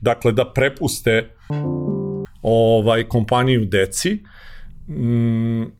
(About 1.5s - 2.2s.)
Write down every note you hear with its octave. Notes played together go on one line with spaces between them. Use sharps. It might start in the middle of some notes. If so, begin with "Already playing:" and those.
Already playing: D3
F2
G3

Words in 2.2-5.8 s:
ovaj kompaniju deci mm,